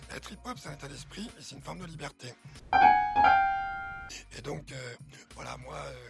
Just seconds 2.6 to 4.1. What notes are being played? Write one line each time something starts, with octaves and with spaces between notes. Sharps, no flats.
G5
F#5 G#5
G#5
F5 G5